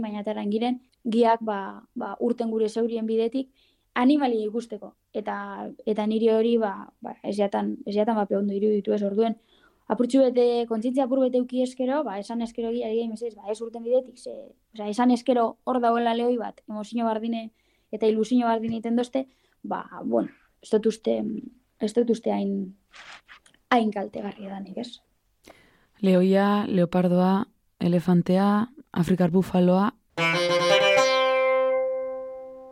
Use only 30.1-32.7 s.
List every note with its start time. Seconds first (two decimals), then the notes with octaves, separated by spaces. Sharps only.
30.18 E3
30.33 F3
30.49 F3
30.59 F3
30.70 G3
30.80 G3
30.97 C4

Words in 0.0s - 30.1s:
baina eta giren, giak ba, ba, urten gure zeurien bidetik, animali ikusteko. Eta eta niri hori ba, ba ez jatan, ez jatan bape ondo iruditu ez orduen. Apurtxu bete, kontzientzia apur bete uki eskero, ba, esan eskero gira egin mesez, ba, ez urten bidetik, ze, oza, esan eskero hor dagoela lehoi bat, emozio bardine eta ilusio bardine iten dozte, ba, bueno, ez dut uste, ez dut uste hain, hain kaltegarria danik, ez? Leoia, leopardoa, elefantea, afrikar bufaloa